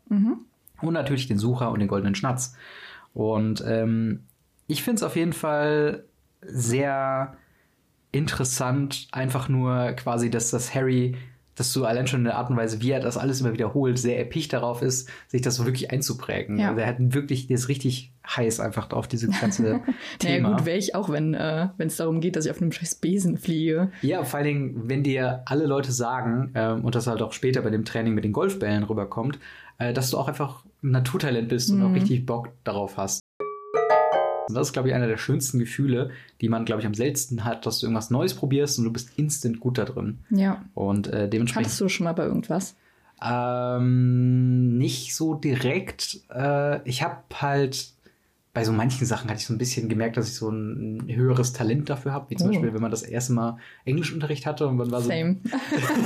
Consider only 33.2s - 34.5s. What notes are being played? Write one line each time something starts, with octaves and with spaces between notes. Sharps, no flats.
G#4
A4 A#4 F5
D#5 F5 F#5 G#5 A5 D#6
F#4 C#5 G5 C#6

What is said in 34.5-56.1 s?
Und das ist, glaube ich, einer der schönsten Gefühle, die man, glaube ich, am seltensten hat, dass du irgendwas Neues probierst und du bist instant gut da drin. Ja. Und äh, dementsprechend Hattest du schon mal bei irgendwas? ähm, nicht so direkt. Äh, ich habe halt bei so manchen Sachen hatte ich so ein bisschen gemerkt, dass ich so ein höheres Talent dafür habe, wie zum Oh. Beispiel, wenn man das erste Mal Englischunterricht hatte und man war so Same.